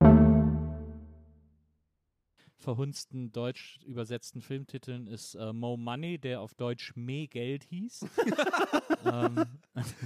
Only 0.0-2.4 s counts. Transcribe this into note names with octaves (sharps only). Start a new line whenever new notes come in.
D#2 A3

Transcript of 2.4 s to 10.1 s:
verhunzten deutsch übersetzten Filmtiteln ist äh, Mo Money, der auf Deutsch Me Geld hieß. ähm,